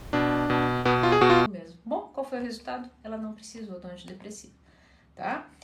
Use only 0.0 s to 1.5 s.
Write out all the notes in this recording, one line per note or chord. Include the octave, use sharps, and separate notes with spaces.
B2 D4
B2
B2 B3
F4
G#4
B2 F#4
F4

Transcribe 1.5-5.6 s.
mesmo. Bom, qual foi o resultado? Ela não precisou do antidepressivo tá?